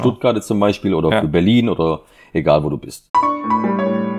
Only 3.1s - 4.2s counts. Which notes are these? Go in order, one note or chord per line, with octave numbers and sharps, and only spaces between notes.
B5
D4 C#6
A2
B5
G3
C#5
A2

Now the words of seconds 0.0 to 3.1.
Stuttgart jetzt zum Beispiel oder Ja. für Berlin oder egal wo du bist.